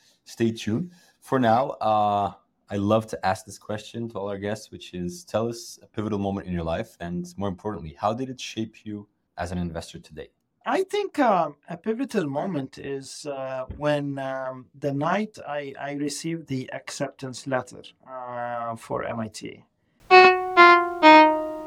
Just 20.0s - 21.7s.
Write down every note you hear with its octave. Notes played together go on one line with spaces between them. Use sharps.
F#4
F4
D#4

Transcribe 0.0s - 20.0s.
stay tuned for now, uh, I love to ask this question to all our guests, which is tell us a pivotal moment in your life, and more importantly, how did it shape you as an investor today? I think um, a pivotal moment is uh, when um, the night I, I, received the acceptance letter uh, for MIT.